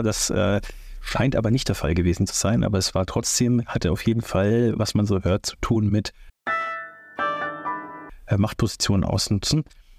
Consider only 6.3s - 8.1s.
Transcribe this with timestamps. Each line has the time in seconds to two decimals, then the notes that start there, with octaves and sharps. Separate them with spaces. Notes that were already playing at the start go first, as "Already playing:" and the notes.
6.47 E5 F#6 A6
7.18 D5 E6 G6
7.41 F#6 A6
7.65 B5 D6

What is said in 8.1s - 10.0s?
äh, Machtpositionen ausnutzen